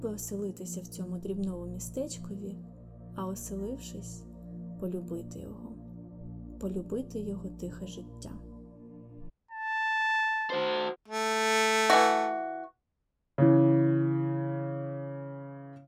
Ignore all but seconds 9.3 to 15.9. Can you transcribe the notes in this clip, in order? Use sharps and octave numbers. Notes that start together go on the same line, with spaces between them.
A5
F#4 C5
A3
E3 F#4
C#3 E3